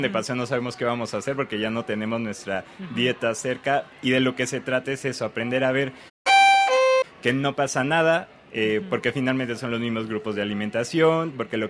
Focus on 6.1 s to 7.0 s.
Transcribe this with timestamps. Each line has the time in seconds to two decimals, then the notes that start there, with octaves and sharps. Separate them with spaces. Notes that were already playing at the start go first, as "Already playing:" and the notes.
6.26 G5
6.69 C5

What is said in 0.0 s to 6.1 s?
de paseo no sabemos qué vamos a hacer porque ya no tenemos nuestra dieta cerca y de lo que se trata es eso, aprender a ver